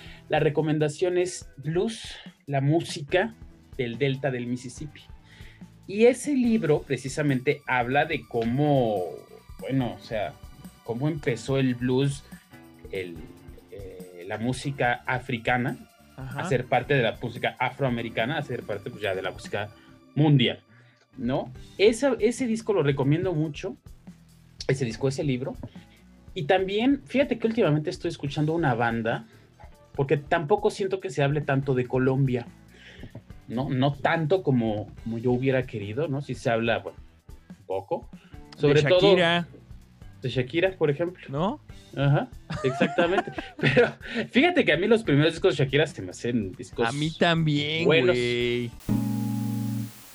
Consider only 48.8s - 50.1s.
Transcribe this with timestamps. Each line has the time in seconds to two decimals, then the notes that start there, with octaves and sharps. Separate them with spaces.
48.88 A#2 G#3 A#3 C#4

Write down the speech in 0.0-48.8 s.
La recomendación es Blues, la música del Delta del Mississippi. Y ese libro precisamente habla de cómo, bueno, o sea, cómo empezó el blues, el, eh, la música africana, a ser parte de la música afroamericana, a ser parte pues, ya de la música mundial, ¿no? ese disco lo recomiendo mucho, ese disco, ese libro. Y también, fíjate que últimamente estoy escuchando una banda, porque tampoco siento que se hable tanto de Colombia, ¿no? No tanto como, como yo hubiera querido, ¿no? Si se habla, bueno, un poco. Sobre todo de Shakira, por ejemplo. ¿No? Ajá, exactamente. Pero fíjate que a mí los primeros discos de Shakira se me hacen discos. A mí también, güey.